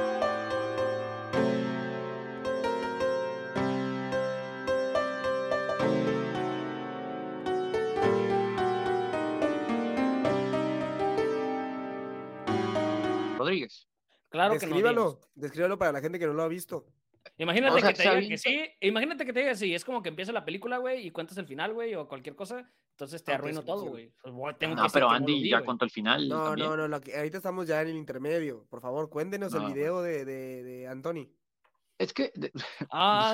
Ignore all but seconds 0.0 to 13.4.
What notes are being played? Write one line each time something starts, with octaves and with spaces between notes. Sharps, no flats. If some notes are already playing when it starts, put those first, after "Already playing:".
Already playing: A2 F#4 G4 C5
D5
C5
C5
C3 F#3 A3 C5
C5
A#4
A#4
C5
C3 G3
C5
C5
D5
C5
D5
D5
C3 D#3 F#3 A3 C5
A4
F#4
F#4
A4
G4
A#2 G3 A4
G4
F#4
F#4
D#4
D4
A#3
C4
C3 G3 D4
D#4
D#4
G4
A4
A2 G3 F#4
D#4
F#4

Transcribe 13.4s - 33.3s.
Rodríguez? Claro que no. Descríbalo para la gente que no lo ha visto. Imagínate O sea, que te diga que sí. Imagínate que te diga sí. Es como que empieza la película, güey, y cuentas el final, güey, o cualquier cosa. Entonces te arruino sí, todo, sí. güey. Pues, güey, tengo No, que pero Andy ya contó el final. No, también. no, no, lo que- ahorita estamos ya en el intermedio. Por favor, cuéntenos No, el video de, de, de Anthony. Es que de- Ah,